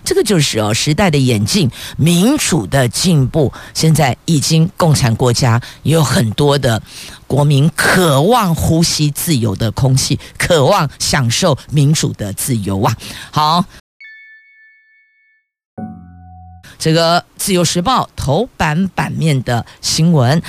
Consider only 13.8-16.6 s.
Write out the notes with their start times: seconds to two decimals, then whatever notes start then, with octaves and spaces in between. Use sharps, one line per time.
14.01 A6 C#7
15.78 F2 G#2 C#3 A3 F#5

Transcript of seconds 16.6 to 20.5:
这个《自由时报》头版版面的新闻。